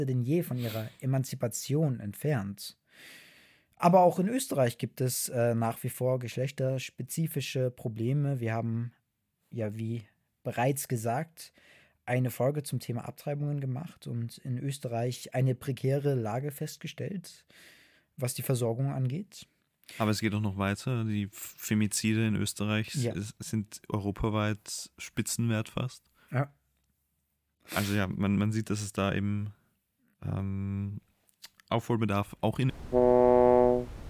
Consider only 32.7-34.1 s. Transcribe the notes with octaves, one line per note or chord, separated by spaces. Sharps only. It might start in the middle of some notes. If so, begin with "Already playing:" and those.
B2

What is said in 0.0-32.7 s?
denn je von ihrer Emanzipation entfernt. Aber auch in Österreich gibt es äh, nach wie vor geschlechterspezifische Probleme. Wir haben ja, wie bereits gesagt, eine Folge zum Thema Abtreibungen gemacht und in Österreich eine prekäre Lage festgestellt, was die Versorgung angeht. Aber es geht auch noch weiter. Die Femizide in Österreich ja. sind europaweit Spitzenwert fast. Ja. Also ja, man, man sieht, dass es da eben ähm, Aufholbedarf auch in